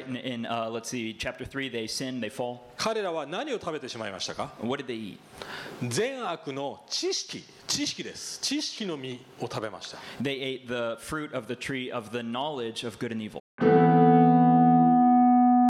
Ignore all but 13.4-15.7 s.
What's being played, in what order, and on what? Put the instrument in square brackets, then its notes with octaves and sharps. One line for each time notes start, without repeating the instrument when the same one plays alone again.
[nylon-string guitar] E3 A3 C4 E4 [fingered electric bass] B3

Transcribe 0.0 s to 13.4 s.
章 In, in uh, let's see, chapter 3, they sin, they fall. 彼らは何を食べてしまいましたか What did they eat? 善悪の知識 知識です知識の実を食べました They ate the fruit of the tree of the knowledge of good and evil.